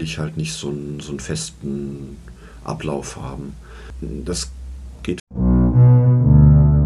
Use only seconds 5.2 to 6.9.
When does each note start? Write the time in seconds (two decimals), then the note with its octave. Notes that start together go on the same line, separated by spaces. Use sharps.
5.35 B1
5.77 B2
6.22 D2